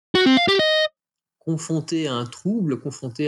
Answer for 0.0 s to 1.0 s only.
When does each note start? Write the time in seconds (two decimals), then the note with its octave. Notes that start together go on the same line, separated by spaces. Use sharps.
0.15 F#4
0.26 C4
0.37 F5
0.48 G4
0.59 D#5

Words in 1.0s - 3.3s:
confrontés à un trouble, confrontés